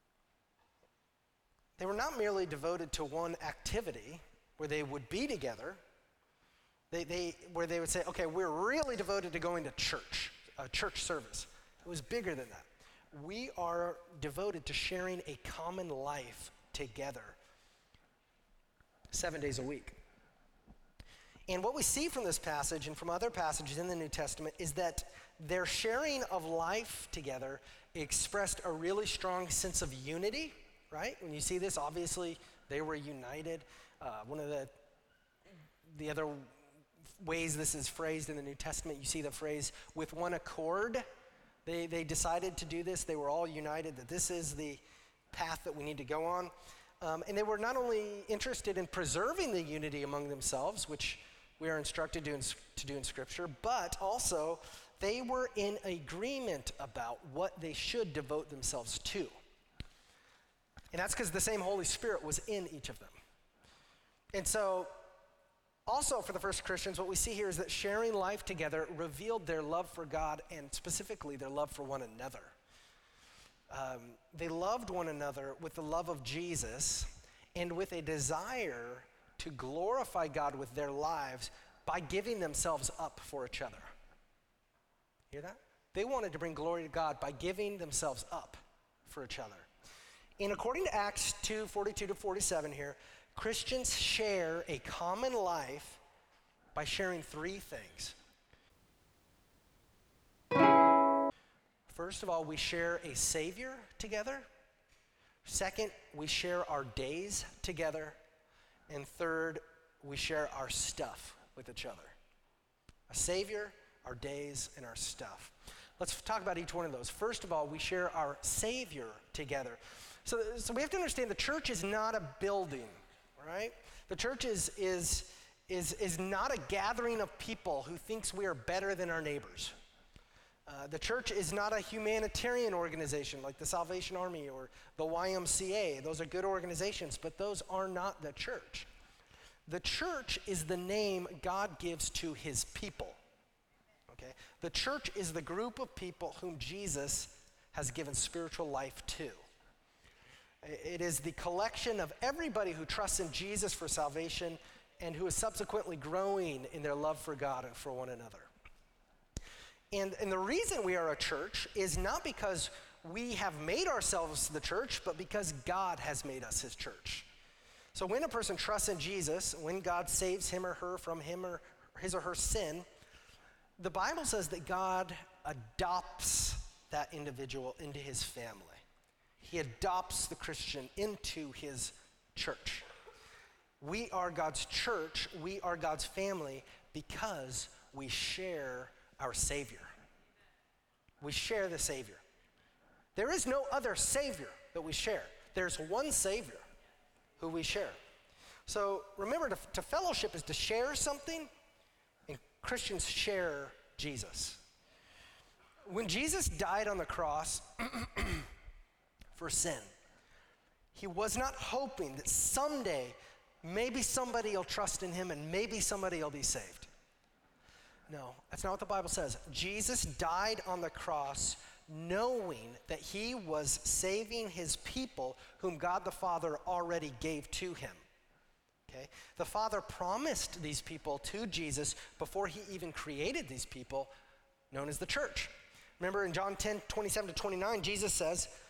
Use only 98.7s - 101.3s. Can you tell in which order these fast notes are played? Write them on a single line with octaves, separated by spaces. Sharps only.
B4 C#4 E4 G#4